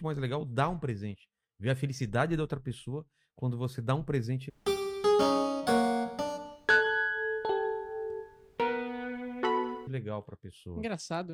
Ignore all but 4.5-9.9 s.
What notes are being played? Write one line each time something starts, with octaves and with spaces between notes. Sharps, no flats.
G4 D6
G#4
C#4 D#4
A#3 C#5 F#5
D4
A4 F#6 G#6
G4 A4
B3 A#4
F#4 A4 B5